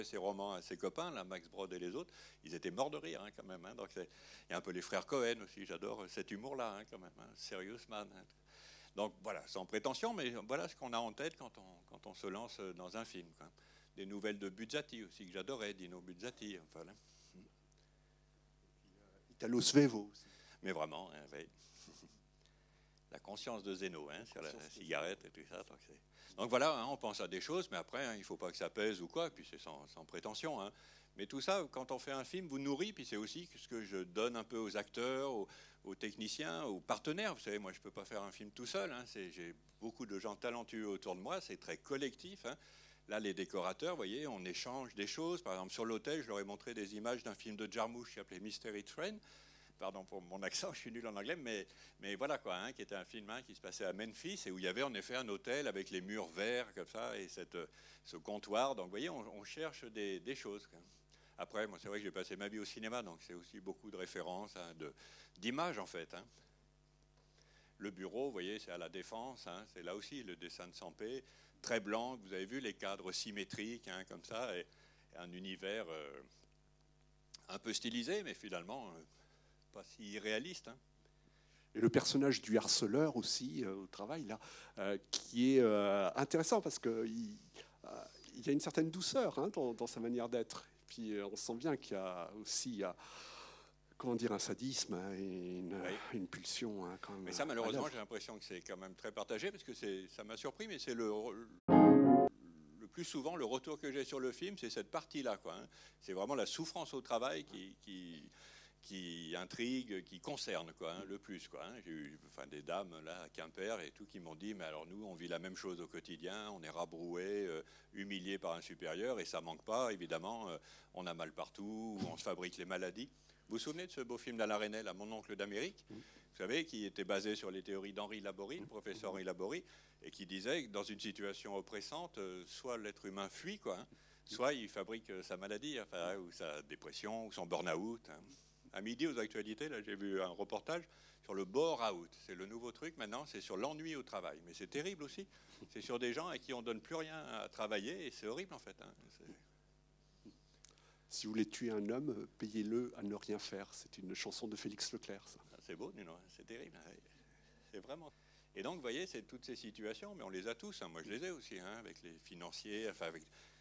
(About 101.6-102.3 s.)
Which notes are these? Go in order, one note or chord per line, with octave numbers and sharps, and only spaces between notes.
F3 G#3 D#4 G#4
C#3
F#3 B3 F4 G#4